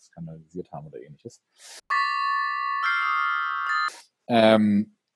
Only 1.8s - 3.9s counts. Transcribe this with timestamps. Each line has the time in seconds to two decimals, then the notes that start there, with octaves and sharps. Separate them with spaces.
1.90 C#6 D6 A6 B6
2.83 E6 F6 G6 C7
3.02 D#6
3.67 D#6 A6